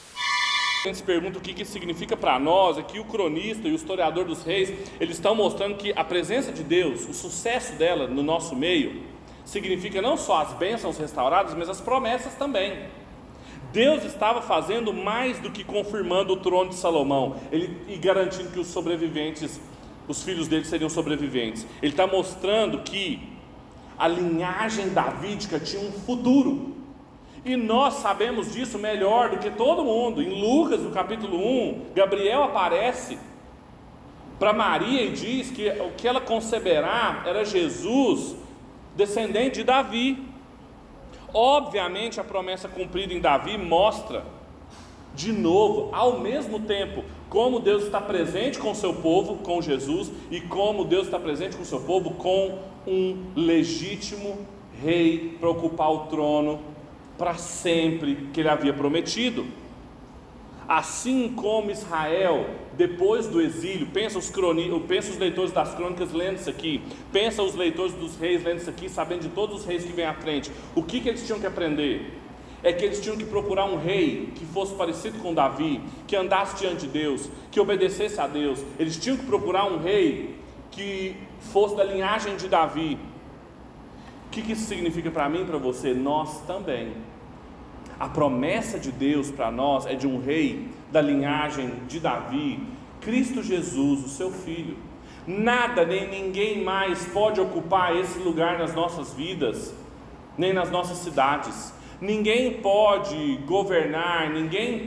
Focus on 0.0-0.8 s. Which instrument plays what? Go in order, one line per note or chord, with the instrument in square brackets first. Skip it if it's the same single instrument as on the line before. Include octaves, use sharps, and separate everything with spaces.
[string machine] B5 C#6 D6 A6 B6 C7